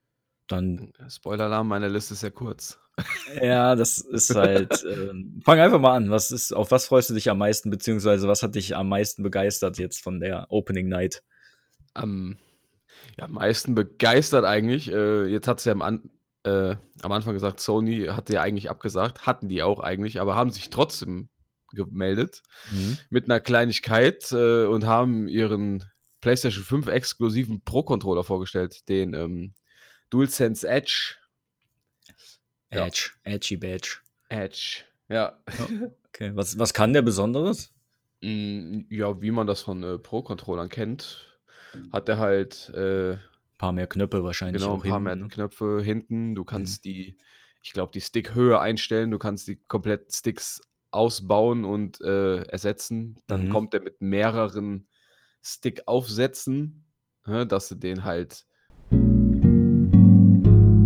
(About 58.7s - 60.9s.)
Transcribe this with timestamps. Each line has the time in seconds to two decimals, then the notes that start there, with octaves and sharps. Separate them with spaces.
58.91 A#1 A#2 G#3 C#4
59.42 F#2 C#3 F3 A#3
59.93 G#2 F#3 A#3 C#4
60.44 G#1 G#2 F3 G#3